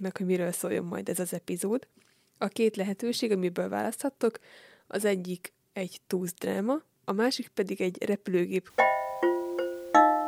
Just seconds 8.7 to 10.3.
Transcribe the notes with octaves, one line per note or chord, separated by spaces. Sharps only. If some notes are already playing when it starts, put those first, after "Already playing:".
C5 D#5 E5 G5 B5
F4 C5
C5
D#4 D#5 F5 E6